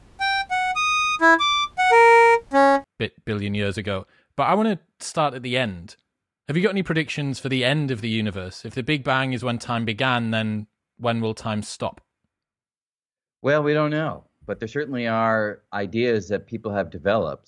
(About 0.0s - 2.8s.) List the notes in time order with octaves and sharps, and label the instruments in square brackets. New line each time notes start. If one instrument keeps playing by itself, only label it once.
[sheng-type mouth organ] G5
F#5
D#6
E4
D6
F#5
A#4
C#4